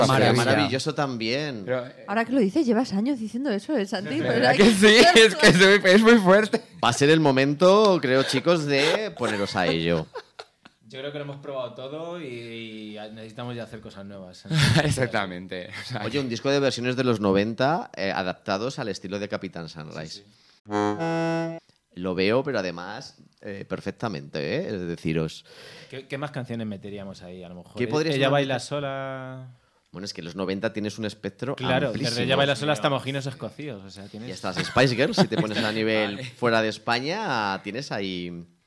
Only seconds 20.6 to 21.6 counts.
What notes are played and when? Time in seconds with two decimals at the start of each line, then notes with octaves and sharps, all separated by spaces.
20.68 G#2
20.97 E3